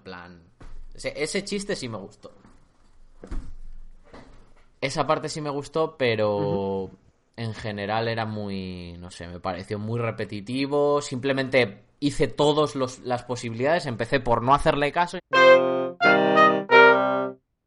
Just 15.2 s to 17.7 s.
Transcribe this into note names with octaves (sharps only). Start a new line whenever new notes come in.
C3 F3 C5
C3 D#3 G3 F5
D#5
C3 G3 A#4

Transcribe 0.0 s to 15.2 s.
plan. Ese, ese chiste sí me gustó. Esa parte sí me gustó, pero en general era muy, no sé, me pareció muy repetitivo. Simplemente hice todas las posibilidades, empecé por no hacerle caso y